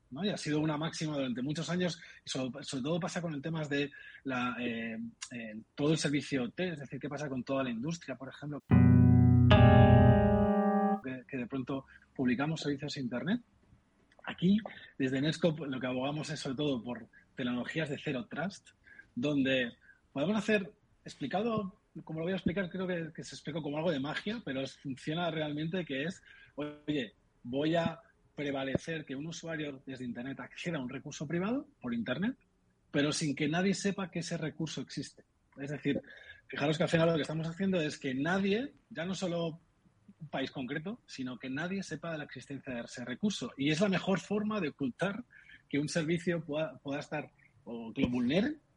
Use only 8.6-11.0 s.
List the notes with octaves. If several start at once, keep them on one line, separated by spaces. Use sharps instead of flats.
F#2 B2 F3 G3 G#3
A#1 E2 A#2 G3 G#3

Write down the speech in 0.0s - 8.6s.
Y ha sido una máxima durante muchos años, y sobre, todo pasa con el tema de la, eh, eh, todo el servicio T, es decir, qué pasa con toda la industria, por ejemplo,